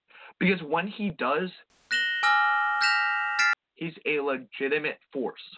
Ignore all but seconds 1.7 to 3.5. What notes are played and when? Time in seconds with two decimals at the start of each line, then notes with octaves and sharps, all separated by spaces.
1.91 F#6 A#6 E7 F#7 G7
2.23 G#5 D6 E6 F6 A#6
2.81 F6 G6 A#6 B6 E7 F7
3.39 F6 A6 B6 C7 D7 E7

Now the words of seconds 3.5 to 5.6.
he's a legitimate force